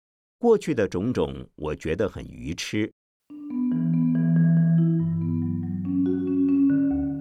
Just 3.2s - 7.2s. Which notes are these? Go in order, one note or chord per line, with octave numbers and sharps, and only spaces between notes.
D4
B3
E3
B3
E3
E3
E3
E4
G2
B3
F#3
F#3
C#4
F#4
C#4
C#4
D3
D2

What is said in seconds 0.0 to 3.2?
过去的种种我觉得很愚痴，